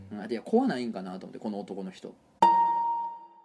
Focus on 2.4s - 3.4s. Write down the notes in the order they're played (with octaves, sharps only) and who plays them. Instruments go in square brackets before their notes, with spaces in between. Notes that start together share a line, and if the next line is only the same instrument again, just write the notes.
[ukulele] A#5